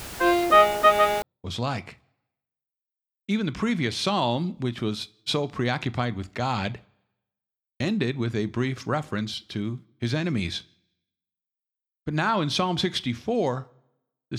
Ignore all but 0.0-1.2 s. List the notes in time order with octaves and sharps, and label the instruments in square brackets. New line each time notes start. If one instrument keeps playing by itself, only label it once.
[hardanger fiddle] F4 [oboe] C5
[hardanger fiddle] G#3 [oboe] D#5
[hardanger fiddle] G#3 [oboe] D#5
[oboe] D#5